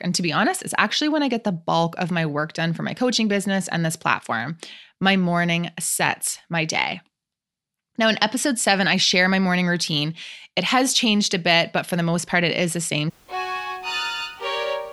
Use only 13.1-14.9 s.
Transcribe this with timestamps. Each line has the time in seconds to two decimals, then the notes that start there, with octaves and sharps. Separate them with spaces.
13.30 F#4 G#5
13.83 A#5 D#6 F6 F#6 A6
14.40 G4 A#4 C#5 D5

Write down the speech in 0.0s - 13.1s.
And to be honest, it's actually when I get the bulk of my work done for my coaching business and this platform. My morning sets my day. Now, in episode seven, I share my morning routine. It has changed a bit, but for the most part, it is the same.